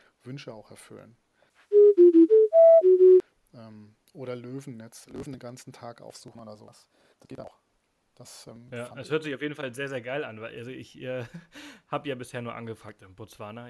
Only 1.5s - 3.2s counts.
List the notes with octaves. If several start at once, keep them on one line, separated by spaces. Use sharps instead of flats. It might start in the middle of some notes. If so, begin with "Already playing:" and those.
G#4
F4
E4
A4
E5
F#4
F#4